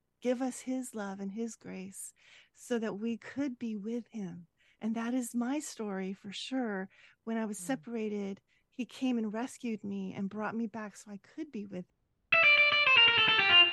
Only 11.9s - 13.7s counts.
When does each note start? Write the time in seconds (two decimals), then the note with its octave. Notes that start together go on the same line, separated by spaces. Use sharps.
12.34 E5
12.44 D5
12.58 D5
12.72 D5
12.87 C5
12.98 A#4
13.08 A#4
13.19 A4
13.29 A4
13.39 G4
13.50 F4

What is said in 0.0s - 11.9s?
give us his love and his grace so that we could be with him. And that is my story for sure. When i was mm. separated he came and rescued me and brought me back so i could be with